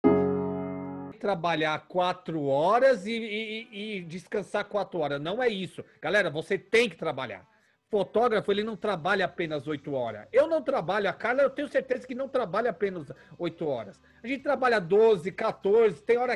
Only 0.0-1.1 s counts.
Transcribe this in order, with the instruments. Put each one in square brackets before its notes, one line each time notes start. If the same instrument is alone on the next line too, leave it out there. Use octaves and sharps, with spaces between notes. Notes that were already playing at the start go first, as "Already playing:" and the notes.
[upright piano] F#2 C#3 F#3 G#4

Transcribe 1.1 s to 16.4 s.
trabalhar quatro horas e, e, e, descansar quatro horas. Não é isso. Galera, você tem que trabalhar. Fotógrafo, ele não trabalha apenas oito horas. Eu não trabalho, a Carla, eu tenho certeza que não trabalha apenas oito horas. A gente trabalha 12, 14, tem hora